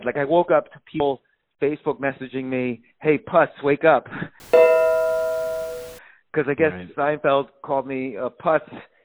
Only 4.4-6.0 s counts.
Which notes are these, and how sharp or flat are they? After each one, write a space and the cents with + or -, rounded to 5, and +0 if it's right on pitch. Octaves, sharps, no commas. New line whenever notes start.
B4 +0 E5 -40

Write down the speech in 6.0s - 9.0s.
because I guess right. Seinfeld called me a putz